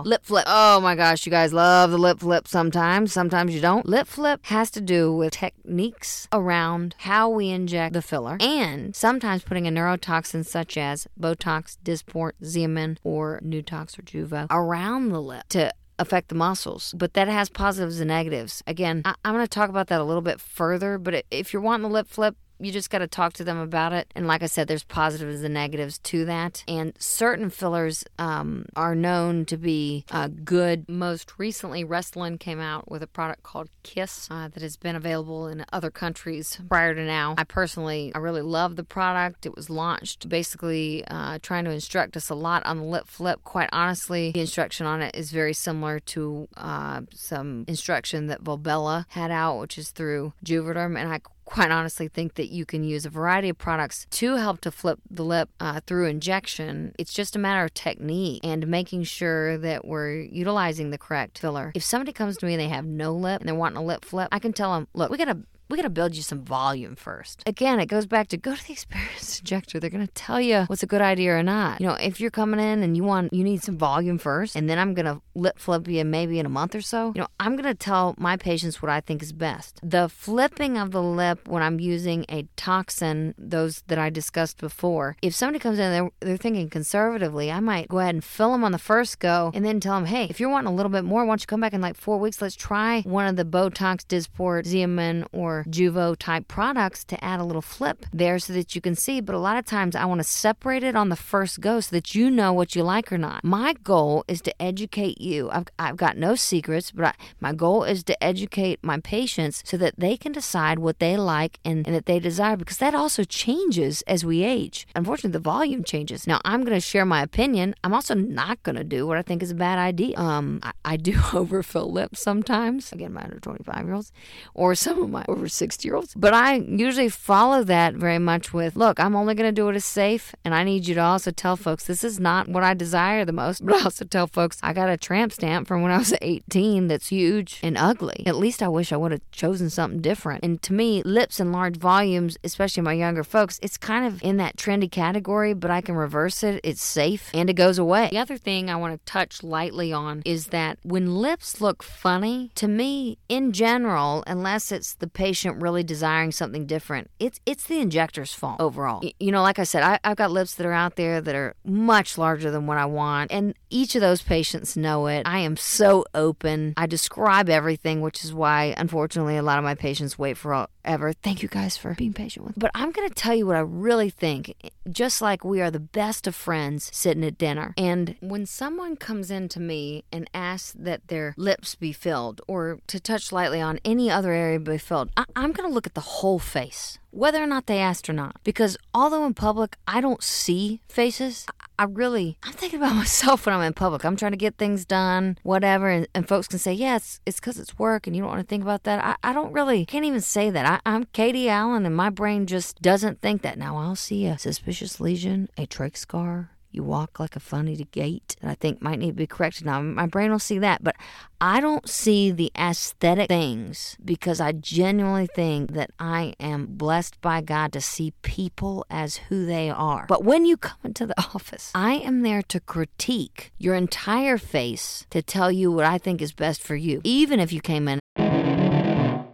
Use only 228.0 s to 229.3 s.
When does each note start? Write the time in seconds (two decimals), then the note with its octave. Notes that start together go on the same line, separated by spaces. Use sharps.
228.18 E3 G#3
228.31 C#3 E3
228.44 C#3 E3
228.57 D3 F#3
228.71 D3 F#3
228.83 E3 G#3
228.96 B2 D3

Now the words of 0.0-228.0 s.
Lip flip. Oh my gosh, you guys love the lip flip sometimes. Sometimes you don't. Lip flip has to do with techniques around how we inject the filler and sometimes putting a neurotoxin such as Botox, Dysport, Xeomin, or Nutox or Jeuveau around the lip to affect the muscles, but that has positives and negatives. Again, I- am going to talk about that a little bit further, but if you're wanting the lip flip, you just got to talk to them about it. And like I said, there's positives and negatives to that. And certain fillers um, are known to be uh, good. Most recently, Restylane came out with a product called Kysse uh, that has been available in other countries prior to now. I personally, I really love the product. It was launched basically uh, trying to instruct us a lot on the lip flip. Quite honestly, the instruction on it is very similar to uh, some instruction that Volbella had out, which is through Juvederm, and I quite honestly think that you can use a variety of products to help to flip the lip uh, through injection. It's just a matter of technique and making sure that we're utilizing the correct filler. If somebody comes to me and they have no lip and they're wanting a lip flip, I can tell them, look, we got to we got to build you some volume first. Again, it goes back to go to the experienced injector. They're going to tell you what's a good idea or not. You know, if you're coming in and you want, you need some volume first, and then I'm going to lip flip you maybe in a month or so, you know, I'm going to tell my patients what I think is best. The flipping of the lip when I'm using a toxin, those that I discussed before, if somebody comes in and they're, they're thinking conservatively, I might go ahead and fill them on the first go and then tell them, hey, if you're wanting a little bit more, why don't you come back in like four weeks? Let's try one of the Botox, Dysport, Xeomin, or Jeuveau type products to add a little flip there so that you can see. But a lot of times I want to separate it on the first go so that you know what you like or not. My goal is to educate you. I've, I've got no secrets, but I, my goal is to educate my patients so that they can decide what they like and, and that they desire because that also changes as we age. Unfortunately, the volume changes. Now, I'm going to share my opinion. I'm also not going to do what I think is a bad idea. Um, I, I do overfill lips sometimes. Again, my under 25 year olds or some of my over 60 year olds. But I usually follow that very much with look, I'm only going to do what is safe. And I need you to also tell folks this is not what I desire the most. But I also tell folks I got a tramp stamp from when I was 18 that's huge and ugly. At least I wish I would have chosen something different. And to me, lips in large volumes, especially my younger folks, it's kind of in that trendy category, but I can reverse it. It's safe and it goes away. The other thing I want to touch lightly on is that when lips look funny, to me, in general, unless it's the patient really desiring something different, it's it's the injector's fault overall. Y- you know, like I said, I, I've got lips that are out there that are much larger than what I want, and each of those patients know it. I am so open. I describe everything, which is why, unfortunately, a lot of my patients wait for ever. Thank you guys for being patient with. Me. But I'm going to tell you what I really think. Just like we are the best of friends sitting at dinner, and when someone comes in to me and asks that their lips be filled or to touch lightly on any other area be filled, I- I'm going to look at the whole face whether or not they asked or not. Because although in public I don't see faces, I really I'm thinking about myself when I'm in public. I'm trying to get things done, whatever, and, and folks can say, "Yeah, it's it's because it's work, and you don't want to think about that." I, I don't really can't even say that. I, I'm Katie Allen, and my brain just doesn't think that. Now I'll see a suspicious lesion, a trach scar. You walk like a funny gait and I think might need to be corrected. Now my brain will see that, but I don't see the aesthetic things because I genuinely think that I am blessed by God to see people as who they are. But when you come into the office, I am there to critique your entire face to tell you what I think is best for you, even if you came in